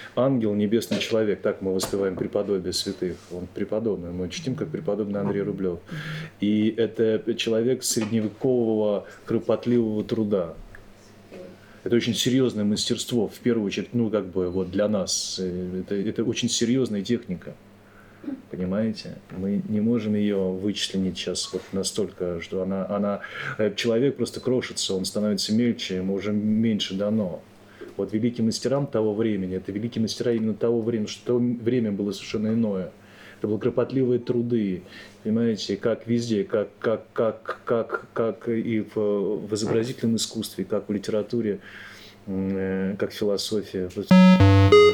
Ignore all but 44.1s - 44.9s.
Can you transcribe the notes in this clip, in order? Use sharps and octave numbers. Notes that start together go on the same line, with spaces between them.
F#3
G2
G#4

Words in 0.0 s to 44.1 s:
ангел, небесный человек, так мы воспеваем преподобие святых, он преподобный, мы чтим как преподобный Андрей Рублев. И это человек средневекового кропотливого труда, это очень серьезное мастерство, в первую очередь, ну, как бы, вот для нас. Это, это очень серьезная техника. Понимаете? Мы не можем ее вычислить сейчас вот настолько, что она, она, э, человек просто крошится, он становится мельче, ему уже меньше дано. Вот великим мастерам того времени, это великие мастера именно того времени, что то время было совершенно иное. Это были кропотливые труды, понимаете, как везде, как, как, как, как, как и в, в изобразительном искусстве, как в литературе. Э, как философия.